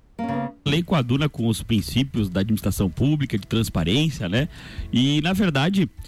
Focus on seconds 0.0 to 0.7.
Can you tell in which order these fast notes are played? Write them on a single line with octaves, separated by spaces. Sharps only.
A#3 C#4 C#3 B3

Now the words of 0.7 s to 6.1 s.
lei coaduna com os princípios da administração pública, de transparência, né? E, na verdade,